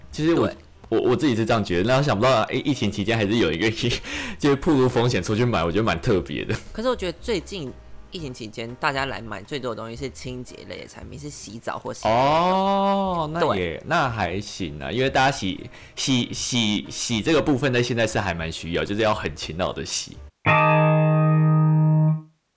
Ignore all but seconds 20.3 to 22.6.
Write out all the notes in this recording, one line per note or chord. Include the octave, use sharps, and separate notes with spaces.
D#3 G#4 D#5 A5 D6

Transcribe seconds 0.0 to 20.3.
其实我我我自己是这样觉得，然后想不到，哎、疫情期间还是有一个就是暴露风险出去买，我觉得蛮特别的。可是我觉得最近疫情期间，大家来买最多的东西是清洁类的产品，是洗澡或洗。哦，那对也那还行啊，因为大家洗洗洗洗这个部分在现在是还蛮需要，就是要很勤劳的洗。